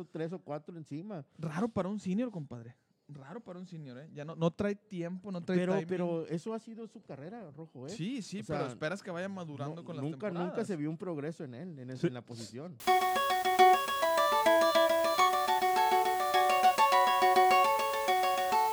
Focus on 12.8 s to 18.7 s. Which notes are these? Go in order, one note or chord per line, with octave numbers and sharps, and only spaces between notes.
F#4 C#6
F#4
C#5
F#4
F#4
F#4
C#5
C#5
E4 B5
D5
A4
E4
D5
E4
E4
D5
F#4 C#6
D5
F#4 A5
F#4
A4 G#5
F#4
F#4
D5
F#4 G#5
C#5
C#5 F#5
C#5 A5
F#4 B5
C#5
F#4
F#4
C#5
A4
C#5
A4
F#4
C#5
F#4
A4